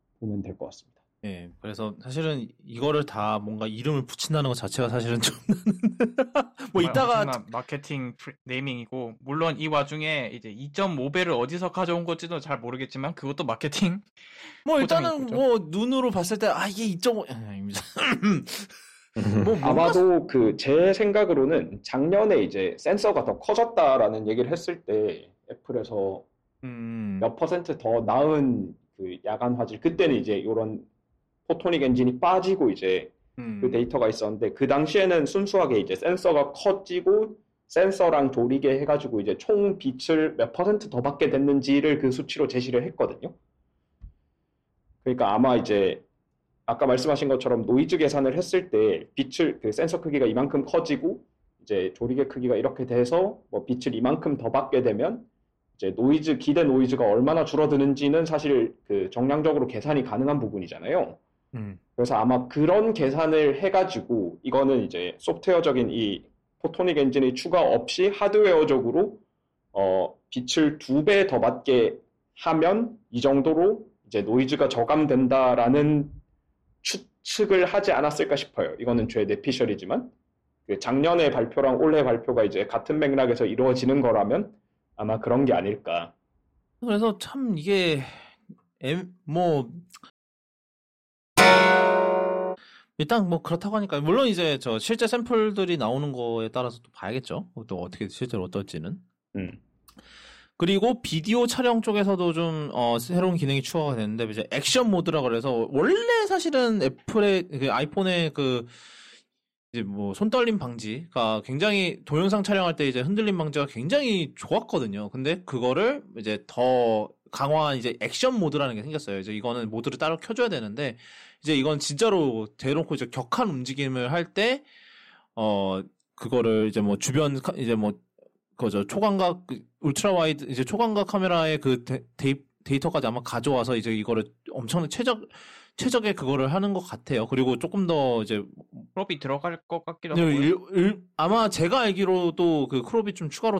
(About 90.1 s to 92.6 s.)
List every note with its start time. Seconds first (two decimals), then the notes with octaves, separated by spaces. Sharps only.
91.37 F#3 G#3 F4 A#4 E5 F#5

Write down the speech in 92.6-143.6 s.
일단 뭐 그렇다고 하니까 물론 이제 저 실제 샘플들이 나오는 거에 따라서 또 봐야겠죠. 또 어떻게 실제로 어떨지는. 음. 그리고 비디오 촬영 쪽에서도 좀 어, 새로운 기능이 추가가 되는데 이제 액션 모드라 그래서 원래 사실은 애플의 그 아이폰의 그 이제 뭐 손떨림 방지가 굉장히 동영상 촬영할 때 이제 흔들림 방지가 굉장히 좋았거든요. 근데 그거를 이제 더 강화한 이제 액션 모드라는 게 생겼어요. 이제 이거는 모드를 따로 켜줘야 되는데 이제 이건 진짜로 대놓고 이제 격한 움직임을 할 때 어 그거를 이제 뭐 주변 카- 이제 뭐 그저 초광각 그 ultra wide 이제 초광각 카메라의 그 데, 데이, 데이터까지 아마 가져와서 이제 이거를 엄청난 최적 최적의 그거를 하는 것 같아요. 그리고 조금 더 이제 crop이 들어갈 것 같기도 네, 하고 일- 일- 아마 제가 알기로도 그 crop이 좀 추가로